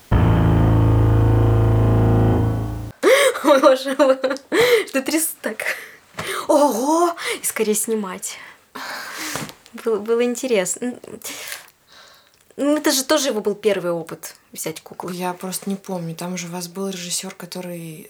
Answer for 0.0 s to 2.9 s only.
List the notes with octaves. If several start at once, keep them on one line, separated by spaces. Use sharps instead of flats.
A1 E2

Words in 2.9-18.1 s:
Что тряс так. Ого! И скорее снимать. Было, было интересно. Ну, это же тоже его был первый опыт взять куклу. Я просто не помню. Там же у вас был режиссер, который.